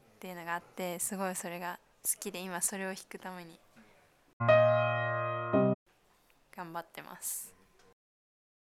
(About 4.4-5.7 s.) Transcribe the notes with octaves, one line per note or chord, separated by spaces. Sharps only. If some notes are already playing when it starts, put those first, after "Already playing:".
Already playing: A#2
D#5
C3 G3 D#5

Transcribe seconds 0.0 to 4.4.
ていうのがあってすごいそれが好きで今それを弾くために